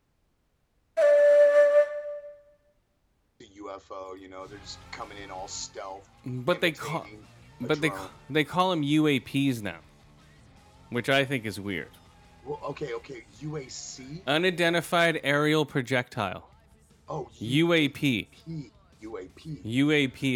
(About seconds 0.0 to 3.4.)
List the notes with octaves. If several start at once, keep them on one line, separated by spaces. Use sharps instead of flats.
E5
D5